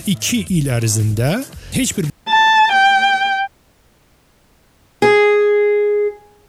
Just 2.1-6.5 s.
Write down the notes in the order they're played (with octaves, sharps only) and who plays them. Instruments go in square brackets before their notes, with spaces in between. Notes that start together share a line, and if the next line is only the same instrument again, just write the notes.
[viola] A5
G5
[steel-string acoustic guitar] G#4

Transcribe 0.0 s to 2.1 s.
2 il ərzində heç bir